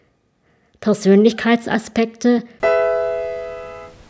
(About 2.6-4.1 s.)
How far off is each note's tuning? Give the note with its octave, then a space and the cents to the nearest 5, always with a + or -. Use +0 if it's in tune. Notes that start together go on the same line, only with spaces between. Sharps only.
G#4 +0 B4 +15 E5 +0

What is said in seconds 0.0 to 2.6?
Persönlichkeitsaspekte,